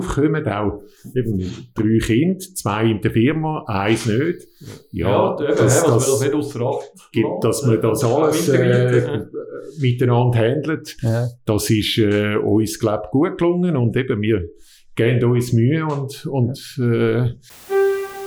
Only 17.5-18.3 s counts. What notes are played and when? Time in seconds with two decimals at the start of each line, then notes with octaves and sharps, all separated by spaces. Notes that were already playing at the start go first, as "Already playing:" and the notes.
17.69 G4